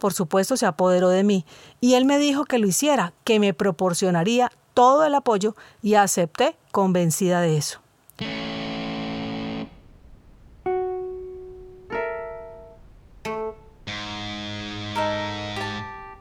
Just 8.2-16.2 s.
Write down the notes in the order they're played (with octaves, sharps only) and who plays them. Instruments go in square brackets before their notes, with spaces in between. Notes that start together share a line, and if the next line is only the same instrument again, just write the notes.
[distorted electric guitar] A3 C#4
[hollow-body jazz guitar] F#4
[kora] A4 A#4 E5
[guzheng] A3
[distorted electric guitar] G#2
[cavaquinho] D#4 A4 A#4
G4 A5